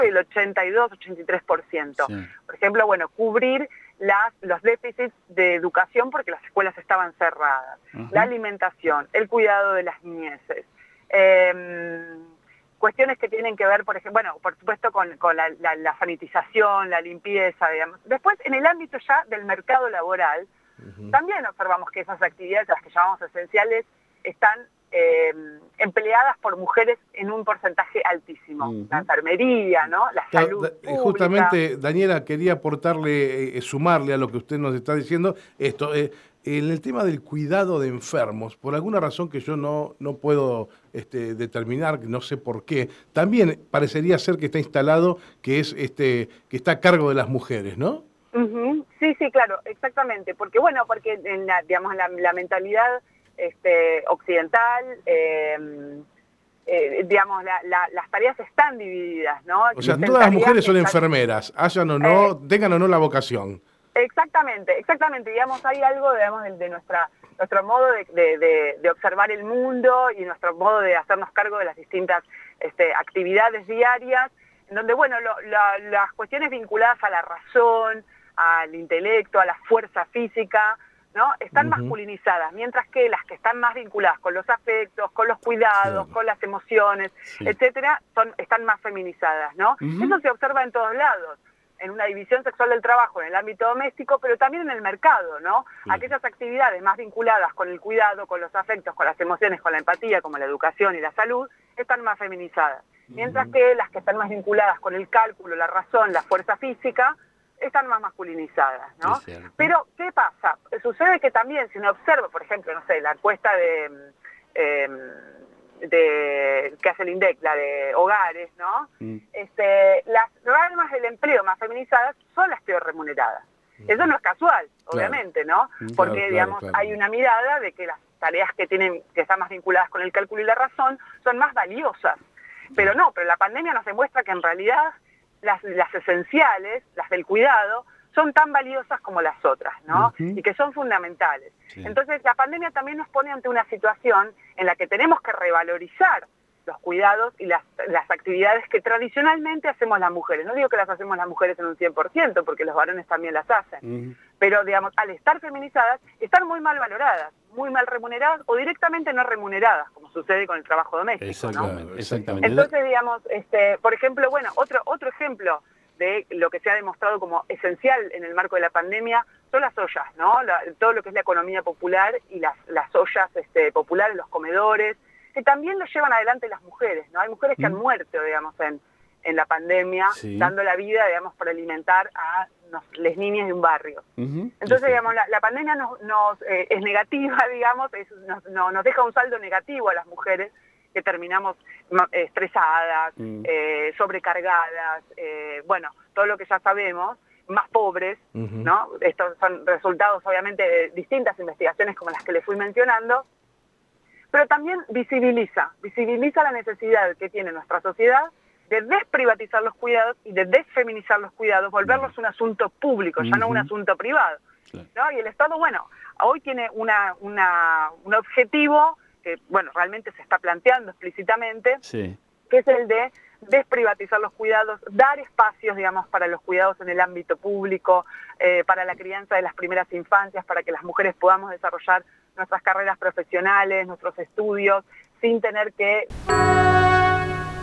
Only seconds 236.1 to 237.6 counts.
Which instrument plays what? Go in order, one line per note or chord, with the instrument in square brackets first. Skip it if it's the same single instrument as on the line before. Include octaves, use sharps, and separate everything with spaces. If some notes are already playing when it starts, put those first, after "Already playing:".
[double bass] G2 [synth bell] D#3 G#6 [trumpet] F#4